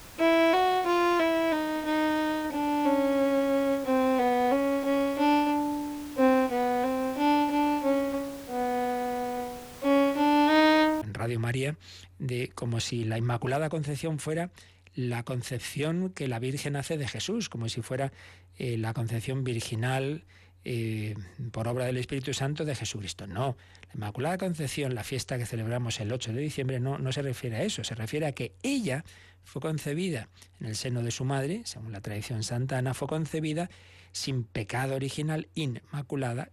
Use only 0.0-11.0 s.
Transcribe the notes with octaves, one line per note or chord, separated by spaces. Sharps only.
E4
F#4
F4
E4
D#4
D#4
D4
C#4
C4
B3
C#4
C#4
D4
C4
B3
C4
D4
D4
C#4
B3
C#4
D4
D#4